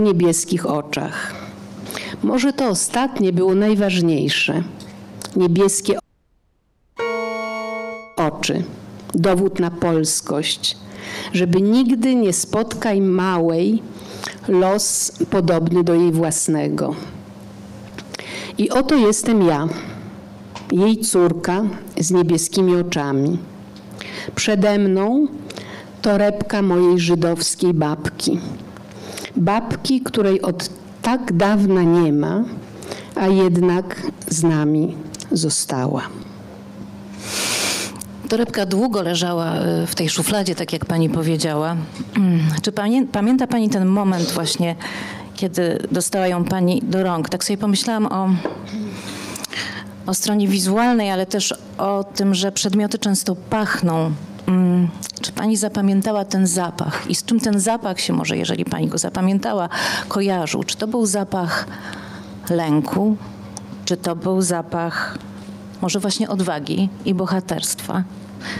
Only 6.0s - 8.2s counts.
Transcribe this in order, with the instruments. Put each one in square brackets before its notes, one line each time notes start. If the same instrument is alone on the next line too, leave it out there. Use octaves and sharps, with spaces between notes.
[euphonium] A3 [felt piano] A#4 [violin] C#6